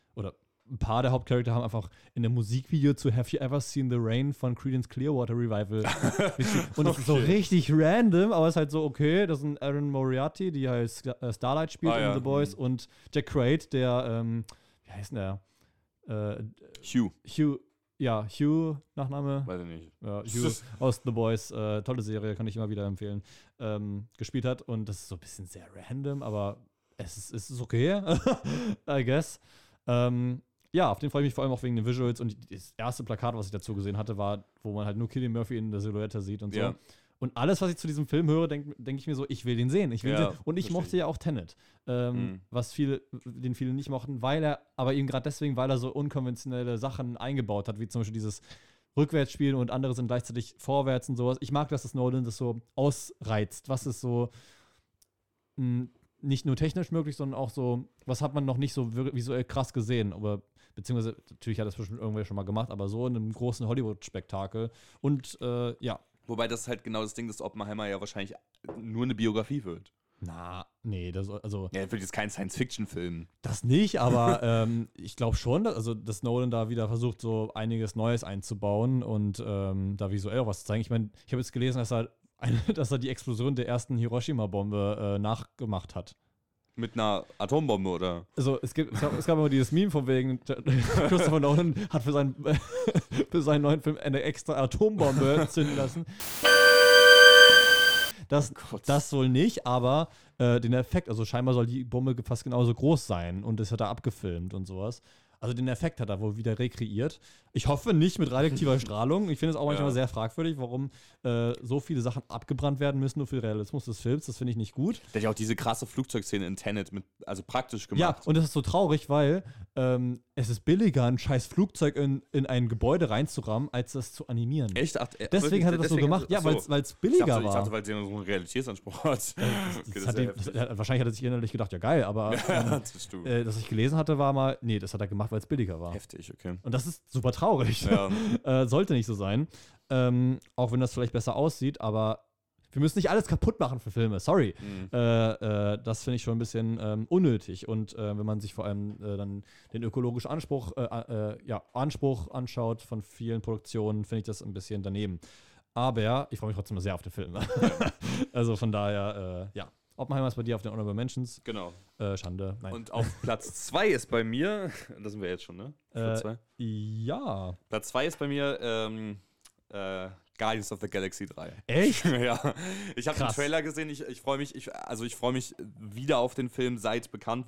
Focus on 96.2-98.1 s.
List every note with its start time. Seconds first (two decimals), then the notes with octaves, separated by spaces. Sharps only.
96.44 B4 D5 G6